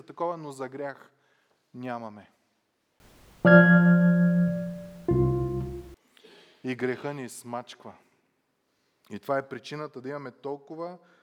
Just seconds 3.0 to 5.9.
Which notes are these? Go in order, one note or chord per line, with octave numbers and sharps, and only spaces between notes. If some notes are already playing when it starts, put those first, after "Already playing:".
F3 D5 F6 G#6
C2 F4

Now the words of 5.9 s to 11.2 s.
И греха ни смачква. И това е причината да имаме толкова